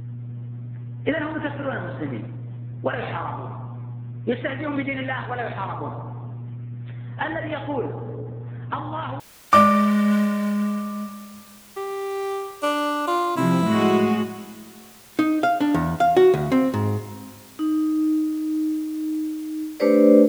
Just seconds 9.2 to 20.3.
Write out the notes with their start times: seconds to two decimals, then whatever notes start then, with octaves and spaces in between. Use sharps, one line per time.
9.53 G#3 D5 D6
11.77 G4
12.63 D4
13.07 F4
13.37 C3 F3 E4
13.66 A2 G#3 F#4
15.19 D#4
15.43 F5
15.61 D4
15.74 E2
16.00 F5
16.17 F#4
16.34 D2
16.52 C4
16.74 G#2
17.59 D#4
19.80 A3 D4 G4 B4 C5 D5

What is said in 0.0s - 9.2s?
إذا هم يكفرون المسلمين ولا يحاربون. يستهزئون بدين الله ولا يحاربون. الذي يقول الله